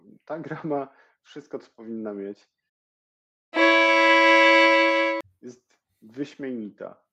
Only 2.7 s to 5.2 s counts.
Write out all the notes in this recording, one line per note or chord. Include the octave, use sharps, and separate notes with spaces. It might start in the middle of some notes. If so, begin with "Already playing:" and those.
E4 C#5